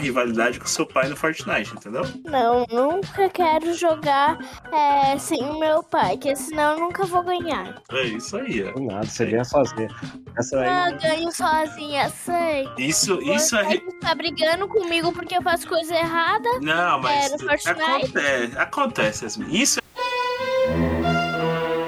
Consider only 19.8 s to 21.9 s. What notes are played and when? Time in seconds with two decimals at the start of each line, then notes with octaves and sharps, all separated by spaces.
19.97 B4
20.38 C5
20.69 E2
21.05 F5
21.37 E3